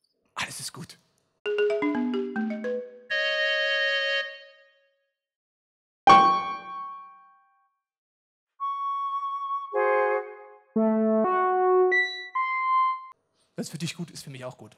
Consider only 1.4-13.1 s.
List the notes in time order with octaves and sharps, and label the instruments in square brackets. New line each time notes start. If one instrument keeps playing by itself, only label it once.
[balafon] G#4
G#4
E5
D4
B3
G4
A3
D#5
B4
[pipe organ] C#5 D#5
[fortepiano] G5 C#6
[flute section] C#6
F#4 G#4 C5
[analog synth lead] A3
F#4
B6
C6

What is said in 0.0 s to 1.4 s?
Alles ist gut.